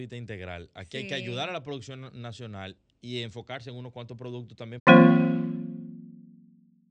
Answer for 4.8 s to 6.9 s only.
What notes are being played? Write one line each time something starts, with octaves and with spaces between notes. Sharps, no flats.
E3 F#3 A#3 C4 F4 C5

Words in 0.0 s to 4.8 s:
vista integral. Aquí hay que ayudar a la producción nacional y enfocarse en unos cuantos productos también